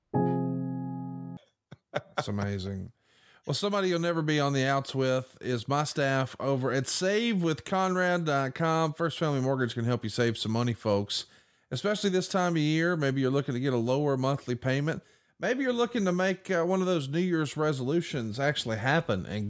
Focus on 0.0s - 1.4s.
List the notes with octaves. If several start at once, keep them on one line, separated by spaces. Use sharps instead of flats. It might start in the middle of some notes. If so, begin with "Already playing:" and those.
C3 F3 G#4 G#5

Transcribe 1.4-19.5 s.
It's amazing. Well, somebody you'll never be on the outs with is my staff over at savewithconrad.com. First Family Mortgage can help you save some money, folks, especially this time of year. Maybe you're looking to get a lower monthly payment. Maybe you're looking to make uh, one of those New Year's resolutions actually happen and